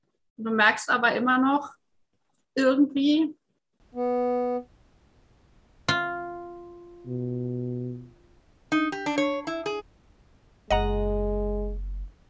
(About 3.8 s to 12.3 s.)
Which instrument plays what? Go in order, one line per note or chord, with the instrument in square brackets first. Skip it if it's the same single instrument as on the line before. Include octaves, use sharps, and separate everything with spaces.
[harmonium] B3
[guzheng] F4
[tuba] B2
[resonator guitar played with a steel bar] D#4
G4
D4
C#5
E4
G#4
[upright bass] F#1 F4 [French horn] G#3 [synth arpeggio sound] D#5 F#5 A#5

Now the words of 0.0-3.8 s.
Du merkst aber immer noch, irgendwie